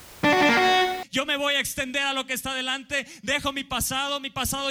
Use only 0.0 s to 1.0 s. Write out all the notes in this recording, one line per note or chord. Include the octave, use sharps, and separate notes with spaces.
D4
F#4
D4
A#3
F#4